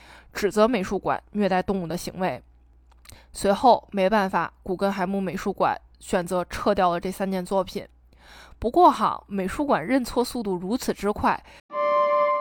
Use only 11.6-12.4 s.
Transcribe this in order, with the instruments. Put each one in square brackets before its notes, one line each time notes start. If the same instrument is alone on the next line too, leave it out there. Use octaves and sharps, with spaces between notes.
[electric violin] D5 C6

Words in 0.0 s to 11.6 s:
指责美术馆虐待动物的行为。随后没办法，古根海姆美术馆选择撤掉了这三件作品。不过哈，美术馆认错速度如此之快，